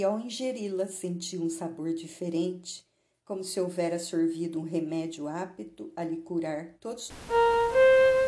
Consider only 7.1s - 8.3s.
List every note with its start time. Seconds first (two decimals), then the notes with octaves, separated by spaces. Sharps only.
7.30 A#4
7.72 C5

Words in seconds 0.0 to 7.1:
ao ingeri-la, sentiu um sabor diferente, como se houvera sorvido um remédio apto a lhe curar todos